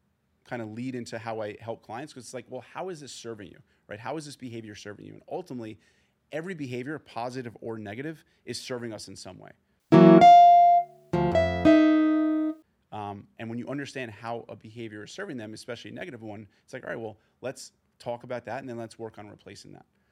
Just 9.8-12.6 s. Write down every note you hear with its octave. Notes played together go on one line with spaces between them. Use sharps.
E3 F#3 A#3 E4
F5
D2 F3
F2 E5
D#4 E5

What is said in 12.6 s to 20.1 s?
Um, and when you understand how a behavior is serving them, especially a negative one, it's like, all right, well, let's talk about that and then let's work on replacing that.